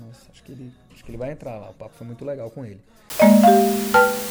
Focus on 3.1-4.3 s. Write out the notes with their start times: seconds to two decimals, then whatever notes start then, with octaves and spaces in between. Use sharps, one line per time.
3.20 G#3 A#3 D5 D#5
3.44 G4 F5
3.94 B4 G5 A5 F6